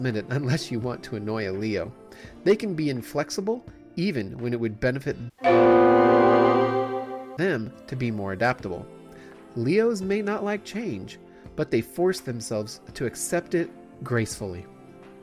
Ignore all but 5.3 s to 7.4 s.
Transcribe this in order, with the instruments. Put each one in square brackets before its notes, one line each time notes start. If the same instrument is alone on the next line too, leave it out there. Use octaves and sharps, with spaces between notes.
[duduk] A#2 [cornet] B3 [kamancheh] C4 G4 [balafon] F4 C5 F5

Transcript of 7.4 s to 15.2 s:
them to be more adaptable. Leos may not like change, but they force themselves to accept it gracefully.